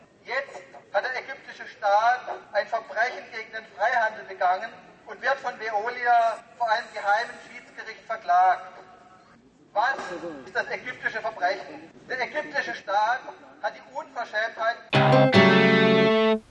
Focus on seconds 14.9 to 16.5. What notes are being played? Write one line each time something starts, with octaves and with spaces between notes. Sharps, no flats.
C#2 C3
C4
C#3 F#3 G3 A3